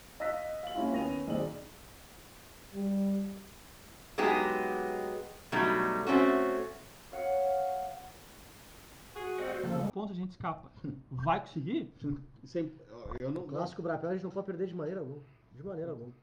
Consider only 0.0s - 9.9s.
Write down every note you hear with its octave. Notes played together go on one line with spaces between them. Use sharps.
D#5 F5 E6 F#6 A#6 B6
F5 F#7
A#3 C#4 E4 F4
D#2 B3 C#4 A#6 D#7 F7
B1 D#3 G#3 C4 D5 F#7
G3
F#3 G#3 B3 D#4 G4 G#4
B2 F#3 G3 A3 D#4
A3 C4 C#4 F#4
C#5 F5 F#5
F#4 G#4
G3 A3 C4 D#5 F#5
F#4 C5
C#3 F3 A#3 A4
G3 G#3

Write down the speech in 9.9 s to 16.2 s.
pontos, a gente escapa. Vai conseguir? Sem- Eu não. Clássico Brapel a gente não pode perder de maneira alguma. De maneira alguma.